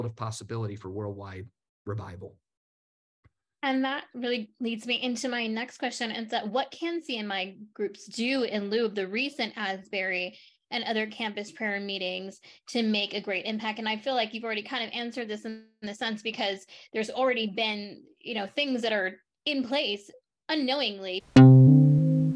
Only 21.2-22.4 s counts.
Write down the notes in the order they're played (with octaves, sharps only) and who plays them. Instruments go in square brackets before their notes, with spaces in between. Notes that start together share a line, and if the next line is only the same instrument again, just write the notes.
[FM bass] C3 [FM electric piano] C4
[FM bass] D3
D#3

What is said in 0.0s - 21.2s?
of possibility for worldwide revival. And that really leads me into my next question is that what can CMI groups do in lieu of the recent Asbury and other campus prayer meetings to make a great impact? And I feel like you've already kind of answered this in the sense because there's already been, you know, things that are in place unknowingly